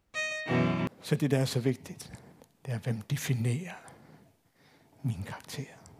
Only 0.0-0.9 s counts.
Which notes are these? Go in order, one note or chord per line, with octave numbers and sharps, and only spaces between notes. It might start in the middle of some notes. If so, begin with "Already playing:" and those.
D#5
F#2 B2 E3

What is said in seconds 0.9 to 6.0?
Så det, der er så vigtigt, det er, hvem definerer min karakter.